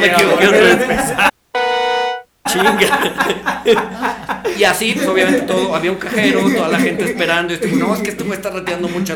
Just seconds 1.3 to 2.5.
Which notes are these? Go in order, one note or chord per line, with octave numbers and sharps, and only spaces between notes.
A#4 B4 F#5